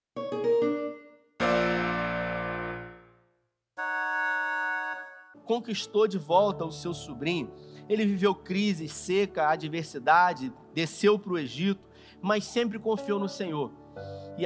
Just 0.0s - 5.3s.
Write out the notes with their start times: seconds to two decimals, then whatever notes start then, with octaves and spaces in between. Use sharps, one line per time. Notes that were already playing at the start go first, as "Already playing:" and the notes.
0.16 C#5
0.32 G#4
0.44 A#4
0.62 D4
1.40 A#1 A#2 C5 D5 F5 E6
3.78 D#4 C#5 F#5